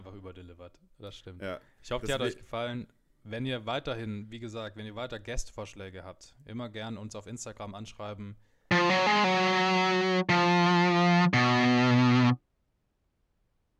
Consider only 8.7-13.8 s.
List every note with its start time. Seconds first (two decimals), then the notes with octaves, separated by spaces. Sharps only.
8.72 F3
8.90 F#3
9.06 G#3
9.24 F#3
10.29 F3
11.34 B2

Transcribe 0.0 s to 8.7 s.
einfach überdelivert. Das stimmt. Ja. Ich hoffe, die hat euch gefallen. Wenn ihr weiterhin, wie gesagt, wenn ihr weiter Gastvorschläge habt, immer gern uns auf Instagram anschreiben,